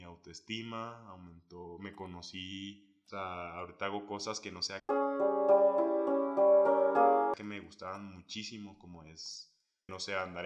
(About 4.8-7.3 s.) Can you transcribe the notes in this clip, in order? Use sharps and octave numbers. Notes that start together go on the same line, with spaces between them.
C#4 G#4
G3
G3
E4
C#4
G3
C#4 A#4
A#3 G#4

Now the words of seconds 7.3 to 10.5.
que me gustaban muchísimo, como es, no sé, andar